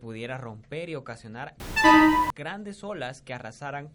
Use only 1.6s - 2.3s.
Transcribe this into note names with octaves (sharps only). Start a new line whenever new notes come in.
A5
D#4 B5